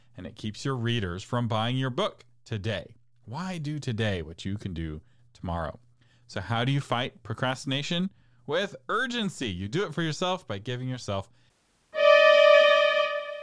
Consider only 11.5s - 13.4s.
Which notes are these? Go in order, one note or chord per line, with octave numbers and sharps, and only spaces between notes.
D5 D#5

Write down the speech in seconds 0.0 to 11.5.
and it keeps your readers from buying your book today. Why do today what you can do tomorrow? So, how do you fight procrastination? With urgency. You do it for yourself by giving yourself